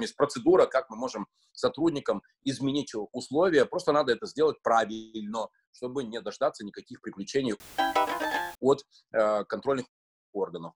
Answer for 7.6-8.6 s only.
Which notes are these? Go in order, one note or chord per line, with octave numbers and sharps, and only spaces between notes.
C#4 E4 G5
D#4 G4 B4 E5
E3 C#4 F4
D#4 D5 A5
F3 D4 G#5 A5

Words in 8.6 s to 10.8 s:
от э, контрольных органов.